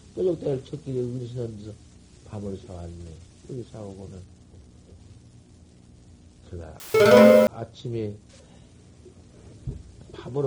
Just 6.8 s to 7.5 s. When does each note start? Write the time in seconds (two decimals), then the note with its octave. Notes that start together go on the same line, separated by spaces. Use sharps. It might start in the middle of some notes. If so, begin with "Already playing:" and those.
6.94 A4
7.00 G#3
7.06 A3
7.11 B3
7.17 C4